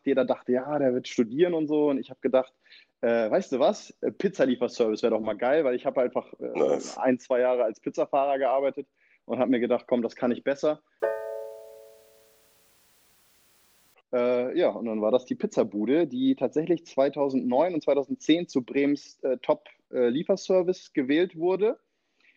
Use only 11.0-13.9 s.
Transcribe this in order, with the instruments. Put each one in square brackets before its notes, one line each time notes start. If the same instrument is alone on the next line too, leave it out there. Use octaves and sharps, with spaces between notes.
[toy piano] A4 C#5 D5 E5 A5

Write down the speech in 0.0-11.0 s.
Jeder dachte, ja, der wird studieren und so. Und ich habe gedacht, äh, weißt du was? Pizzalieferservice wäre doch mal geil, weil ich habe einfach äh, ein, zwei Jahre als Pizzafahrer gearbeitet und habe mir gedacht, komm, das kann ich besser.